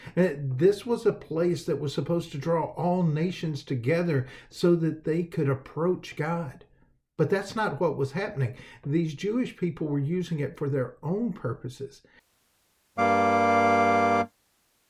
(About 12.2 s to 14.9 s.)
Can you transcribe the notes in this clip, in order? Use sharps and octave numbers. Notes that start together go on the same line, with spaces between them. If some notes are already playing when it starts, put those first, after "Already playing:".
G2 G3 A#3 F5 D6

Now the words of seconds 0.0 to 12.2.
And this was a place that was supposed to draw all nations together so that they could approach God. But that's not what was happening. These Jewish people were using it for their own purposes.